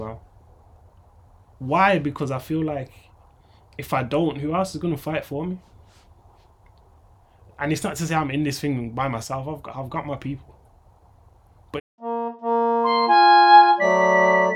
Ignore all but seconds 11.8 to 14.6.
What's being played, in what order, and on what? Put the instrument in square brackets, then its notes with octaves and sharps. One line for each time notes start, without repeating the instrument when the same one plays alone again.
[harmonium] A#3
A#3
[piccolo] C6
[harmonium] F4 [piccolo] G#5
[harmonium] F#3 A3 D5 [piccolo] B6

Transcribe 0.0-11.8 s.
well. Why? Because I feel like if I don't, who else is gonna fight for me? And it's not to say I'm in this thing by myself. I've got I've got my people. But